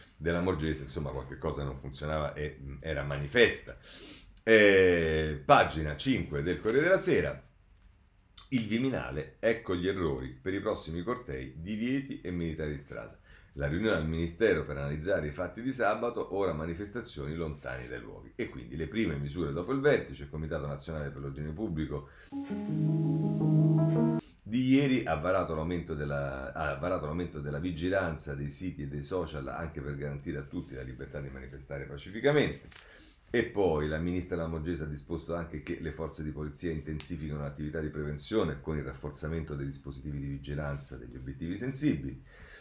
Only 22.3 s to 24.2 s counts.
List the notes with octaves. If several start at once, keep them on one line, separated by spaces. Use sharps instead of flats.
C#4
G#3
D#3
E4
C#4
G#3
D#3
E4
E4
A#3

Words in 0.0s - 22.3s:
della Morgese, insomma qualche cosa non funzionava e era manifesta. Eh, pagina 5 del Corriere della Sera, il Viminale, ecco gli errori per i prossimi cortei, divieti e militari in strada. La riunione al Ministero per analizzare i fatti di sabato, ora manifestazioni lontani dai luoghi. E quindi le prime misure dopo il vertice, il Comitato Nazionale per l'Ordine Pubblico